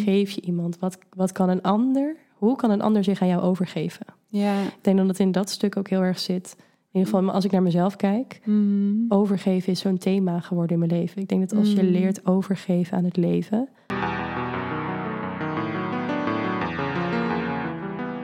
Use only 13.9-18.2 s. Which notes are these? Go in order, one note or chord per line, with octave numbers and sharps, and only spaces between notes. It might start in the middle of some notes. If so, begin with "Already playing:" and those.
Already playing: E2 B2 G3
E2
E2
B2
F#2
D#3
F#3
A3
F#2
D#3
A2
F#3
B3
D4
A2
F#3
E2
C#3
F3
A#3
E2
C#3
E3
G3
B3